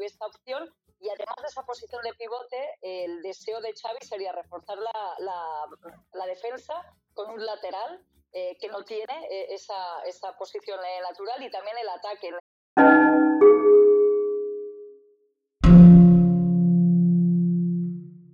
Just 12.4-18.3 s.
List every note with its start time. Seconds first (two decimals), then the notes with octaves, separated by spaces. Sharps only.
12.77 C#4 D#4 B4 D#5 A5
13.41 G#4
15.64 C#3 F3